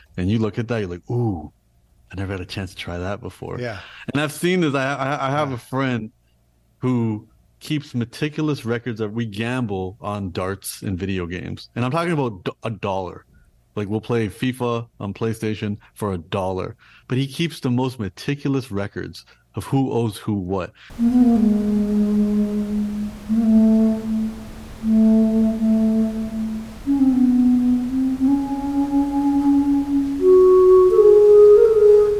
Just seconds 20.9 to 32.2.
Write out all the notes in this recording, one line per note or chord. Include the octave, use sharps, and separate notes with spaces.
A#3
B3
A#3
G#3
A3
A#3
A3
A3
A3
C#4
C4
B3
C4
C4
C#4
F#4
A4
G#4
A#4
A4
G#4